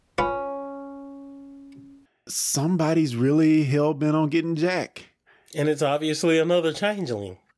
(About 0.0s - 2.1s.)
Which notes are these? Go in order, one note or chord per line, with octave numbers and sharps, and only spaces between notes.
C#4 F4 B4 C#5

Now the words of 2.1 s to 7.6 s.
Somebody's really hell bent on getting Jack. And it's obviously another changeling.